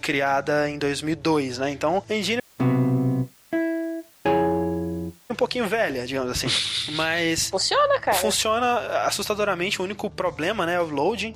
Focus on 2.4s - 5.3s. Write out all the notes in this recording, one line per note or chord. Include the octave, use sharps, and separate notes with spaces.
B1 C3 B3 F#4
E4
F2 E4 G#4 C#5 G#5